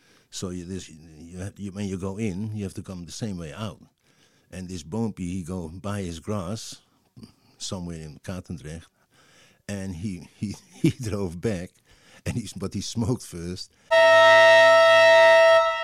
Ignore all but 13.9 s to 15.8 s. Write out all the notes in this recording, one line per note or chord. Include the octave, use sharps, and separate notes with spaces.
E5 A#5